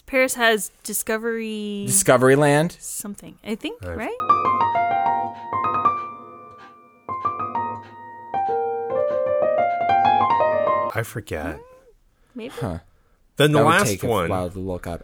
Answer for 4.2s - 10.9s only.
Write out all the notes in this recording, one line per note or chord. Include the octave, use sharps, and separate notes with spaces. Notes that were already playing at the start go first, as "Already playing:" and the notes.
Already playing: D#6
D6
C6
A#5
F5
G5
A#5
C6
D#6
D#6
D6
C6
D6
D#6
A#5
G5
A#4
C5
D5
C5
D5
D#5
F5
F5
G5
G#5
C6
A#5
D#5
D5
C6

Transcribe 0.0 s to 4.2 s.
Paris has Discovery Discoveryland. something. I think, I, right?